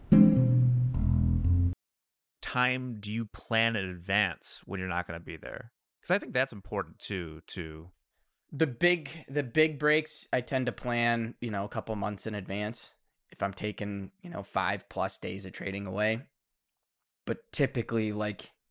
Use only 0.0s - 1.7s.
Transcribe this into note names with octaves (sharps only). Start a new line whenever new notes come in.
E3 G#3 C4 D4
B2
E1
F2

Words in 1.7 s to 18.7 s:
time do you plan in advance when you're not going to be there? Because I think that's important too. To The big the big breaks I tend to plan, you know, a couple months in advance if I'm taking, you know, 5 plus days of trading away. But typically like